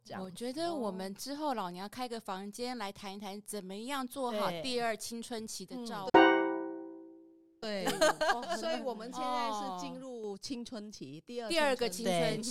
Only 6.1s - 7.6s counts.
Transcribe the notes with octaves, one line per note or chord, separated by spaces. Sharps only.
E4 G4 C5 F#5 A#5 B5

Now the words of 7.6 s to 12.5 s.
对，所以我们现在是进入青春期，第二第二个青春期。